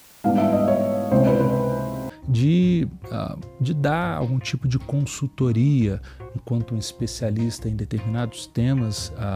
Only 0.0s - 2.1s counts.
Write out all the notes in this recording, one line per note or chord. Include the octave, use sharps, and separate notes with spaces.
G#2 E3 G3 B3 D4 F5
E5
D#5
C#5
C#2 C3 E3 C5
B4
B4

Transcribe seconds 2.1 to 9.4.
de, uh, de dar algum tipo de consultoria enquanto um especialista em determinados temas